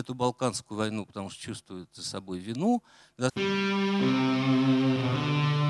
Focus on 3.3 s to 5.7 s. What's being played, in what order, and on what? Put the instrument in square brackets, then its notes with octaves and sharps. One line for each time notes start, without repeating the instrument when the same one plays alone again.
[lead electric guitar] G3
C3
B2
D3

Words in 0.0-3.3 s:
эту Балканскую войну, потому что чувствует за собой вину за